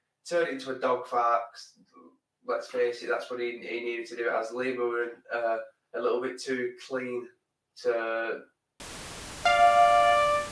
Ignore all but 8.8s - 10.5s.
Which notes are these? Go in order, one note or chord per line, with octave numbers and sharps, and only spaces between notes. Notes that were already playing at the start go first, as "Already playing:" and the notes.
D5 F5